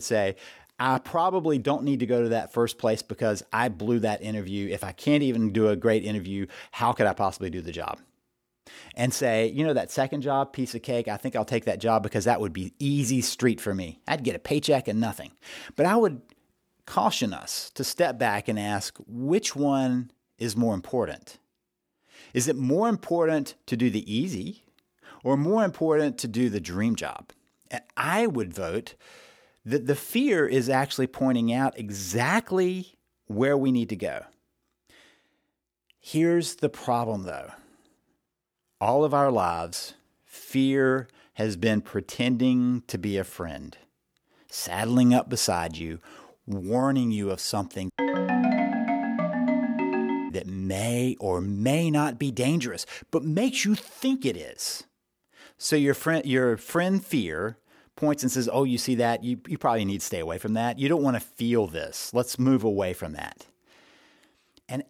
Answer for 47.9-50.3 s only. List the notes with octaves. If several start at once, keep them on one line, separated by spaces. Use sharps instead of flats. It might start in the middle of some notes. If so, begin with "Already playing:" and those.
C#4 B4
C#5
F#3 B4
B3 F#5
G#3 F#5
D#5
C#4 F5
A#3
C#4 F5
A#3
F3 D#5
B3
C#4 D#5
A#3
C#4 F#4
A#3 F#4
C#4